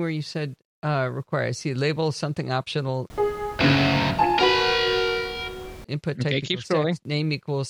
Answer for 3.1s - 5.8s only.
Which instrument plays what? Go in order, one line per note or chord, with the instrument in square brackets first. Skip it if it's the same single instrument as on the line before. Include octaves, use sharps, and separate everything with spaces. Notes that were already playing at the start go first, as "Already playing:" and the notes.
[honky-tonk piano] G#4
[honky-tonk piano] F#1 C#3 [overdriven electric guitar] D2 F#3
[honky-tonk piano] F4 G#5 A5
[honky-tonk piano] F#4 B4 [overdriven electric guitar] A#4 B5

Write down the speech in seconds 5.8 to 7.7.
input type Okay, keep scrolling. text, name equals